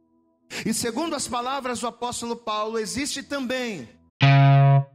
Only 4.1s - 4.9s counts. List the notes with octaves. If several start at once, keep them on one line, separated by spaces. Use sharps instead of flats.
C#3